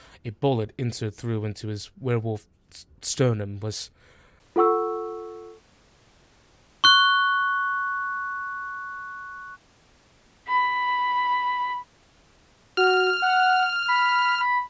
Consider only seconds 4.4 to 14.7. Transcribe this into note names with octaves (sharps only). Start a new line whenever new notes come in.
F4 A4 F#5 C#6 E6
C#6 F#6
B5
F#4 F6
F#5
B5
B5